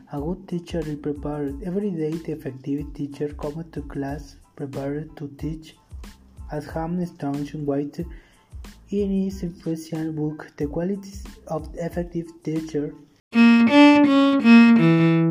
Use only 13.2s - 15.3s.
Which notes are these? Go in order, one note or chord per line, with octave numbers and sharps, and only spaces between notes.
A#3
D4
C#4
A#3
E3